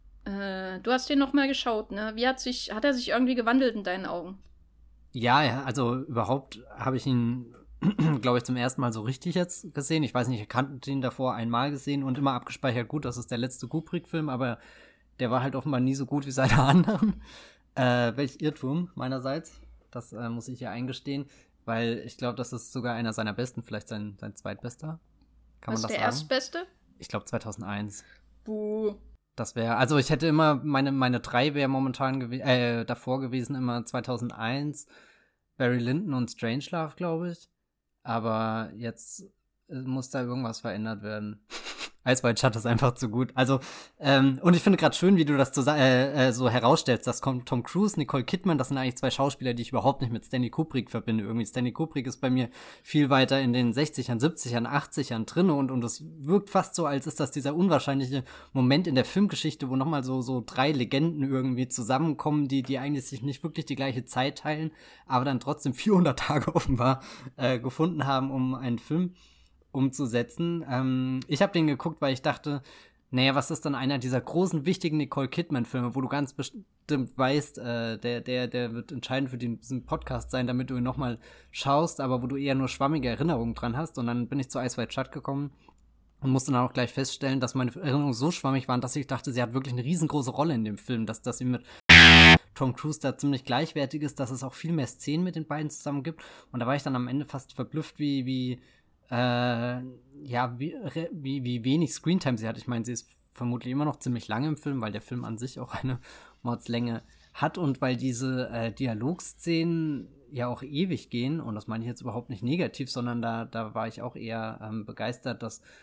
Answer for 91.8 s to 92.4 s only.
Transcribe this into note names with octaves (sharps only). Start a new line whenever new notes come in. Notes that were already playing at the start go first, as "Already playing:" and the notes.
E2